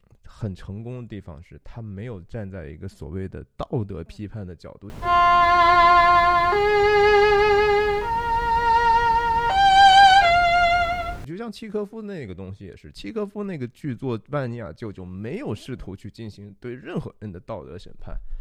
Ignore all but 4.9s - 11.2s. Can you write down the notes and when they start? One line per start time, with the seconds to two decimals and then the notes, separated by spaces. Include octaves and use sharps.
5.04 F4
6.52 G#4
8.02 A#4
9.49 G5
10.24 F5